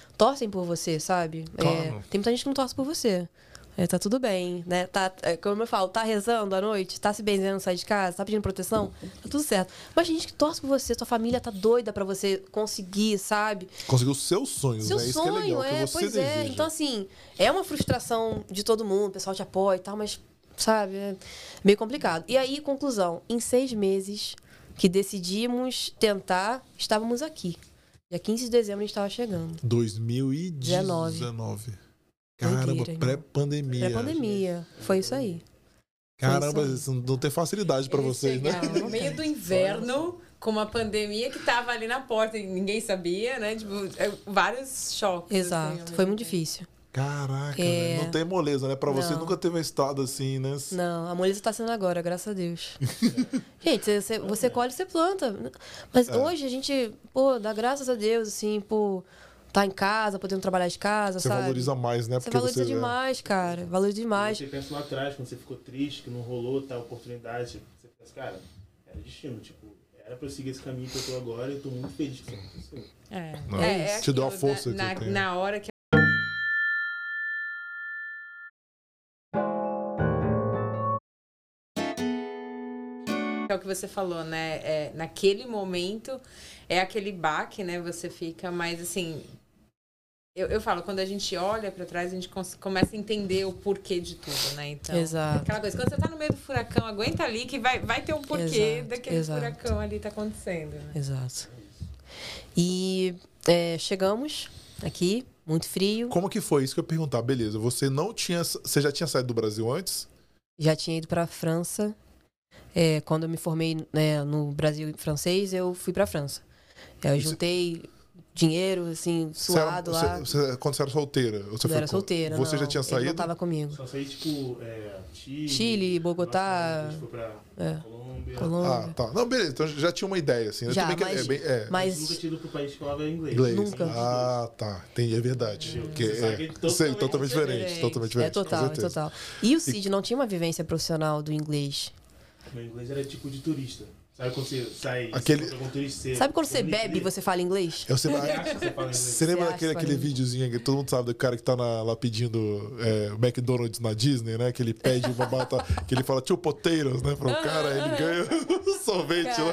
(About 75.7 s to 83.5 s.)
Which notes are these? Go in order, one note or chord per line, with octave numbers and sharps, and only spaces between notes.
G2 D#3 A3 F6 A6
G#3 E4 F#4 C5 D5 F#5
E7
D#2 A2 C5 F#6
A#1 A2
F#3 A5 E7
C#5
C#4 D#4 F4 A4 E5
B3 G#4 A4
A3 D4 F#4 C#5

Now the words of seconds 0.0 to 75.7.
torcem por você, sabe? É, Claro. tem muita gente que não torce por você. É, tá tudo bem, né? Tá, é, como eu falo, tá rezando à noite, tá se benzendo, sai de casa, tá pedindo proteção, tá tudo certo. Mas tem gente que torce por você, sua família tá doida pra você conseguir, sabe? Conseguiu os seus sonhos, Seu né? Isso sonho, que é legal, é, que você pois deseja. é. Então, assim, é uma frustração de todo mundo, o pessoal te apoia e tal, mas, sabe, é meio complicado. E aí, conclusão, em seis meses que decidimos tentar, estávamos aqui. Dia 15 de dezembro a gente estava chegando. 2019. Caramba, pré-pandemia. Pré-pandemia. Foi isso aí. Caramba, isso isso não tem facilidade pra Eles vocês, né? No meio do inverno, com uma pandemia que tava ali na porta e ninguém sabia, né? Tipo, é, vários choques. assim, Exato. mesmo Foi muito difícil. Caraca, É. né? não tem moleza, né? Pra você Não. nunca teve um estado assim, né? Não, a moleza tá sendo agora, graças a Deus. gente, você, você, você colhe, você planta. Mas É. hoje a gente, pô, dá graças a Deus, assim, por tá em casa, podendo trabalhar de casa, Você sabe? valoriza mais, né? Você valoriza é. demais, cara. Valoriza demais. Você pensa lá atrás, quando você ficou triste, que não rolou tal oportunidade, tipo, você pensa, cara, era destino, tipo, era pra eu seguir esse caminho que eu tô agora e eu tô muito feliz que isso aconteceu. É, Não, é, é te deu a aquilo, força na, que na, na hora que